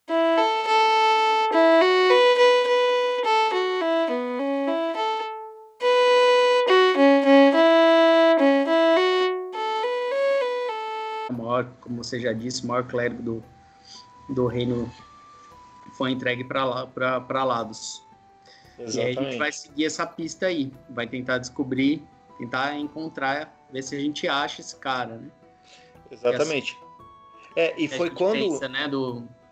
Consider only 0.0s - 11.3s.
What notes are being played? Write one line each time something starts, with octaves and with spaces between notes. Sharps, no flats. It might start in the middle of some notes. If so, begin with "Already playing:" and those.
E4
A4
A4
E4
F#4
B4
B4
B4
A4
F#4
E4
B3
C#4
E4
A4
B4
F#4
C#4
C#4
E4
C#4
E4
F#4
A4
B4
C#5
B4
A4